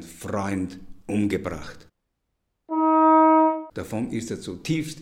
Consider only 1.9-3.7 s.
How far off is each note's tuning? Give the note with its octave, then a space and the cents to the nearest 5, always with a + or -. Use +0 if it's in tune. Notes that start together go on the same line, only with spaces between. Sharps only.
D#4 +30